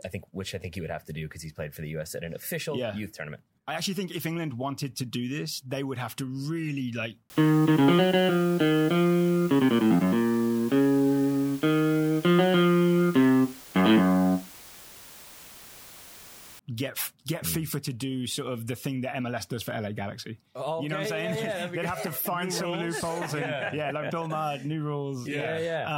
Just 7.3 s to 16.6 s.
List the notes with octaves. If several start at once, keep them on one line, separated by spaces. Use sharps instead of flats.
D#3
D#3
C#3
F3
F#3
F#3
F3
D#3
F3
C#3
C3
A#2
A2
F2
F#2
A#2
C#3
D#3
F3
F#3
F3
C3
F#2
A2
F#2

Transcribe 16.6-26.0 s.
get get FIFA to do sort of the thing that MLS does for LA Galaxy. you know what I'm saying? yeah, yeah, They'd good. have to find some loopholes and yeah. like Bill Maher, new rules. Yeah, yeah.